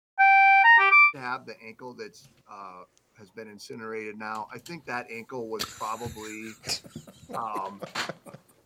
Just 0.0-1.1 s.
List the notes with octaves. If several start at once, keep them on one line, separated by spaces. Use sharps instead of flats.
G5
A#5
G4
D6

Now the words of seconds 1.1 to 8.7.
have the ankle that's uh, has been incinerated now. I think that ankle was probably um,